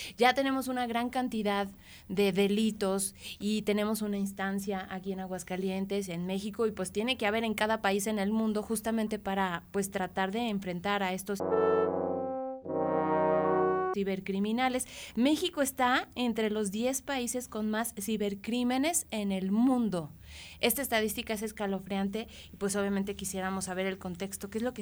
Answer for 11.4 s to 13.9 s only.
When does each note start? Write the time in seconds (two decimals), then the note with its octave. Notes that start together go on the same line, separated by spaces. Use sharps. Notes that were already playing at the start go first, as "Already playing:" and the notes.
Already playing: F#2 E3
11.50 A4
11.88 C4
12.64 F#2 D#3 F#3 C4
13.03 D#4
13.41 F#4